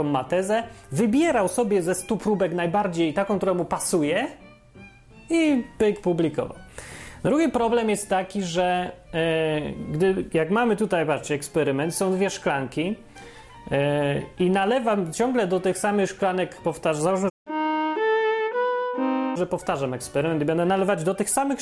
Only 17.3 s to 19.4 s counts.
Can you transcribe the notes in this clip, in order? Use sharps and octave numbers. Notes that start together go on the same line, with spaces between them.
D#4
A4
B4
C4 D#4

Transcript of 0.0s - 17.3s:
ma tezę, wybierał sobie ze stu próbek najbardziej taką, która mu pasuje i pyk publikował. Drugi problem jest taki, że e, gdy, jak mamy tutaj, patrzcie, eksperyment, są dwie szklanki i nalewam ciągle do tych samych szklanek, powtarzam, załóżmy,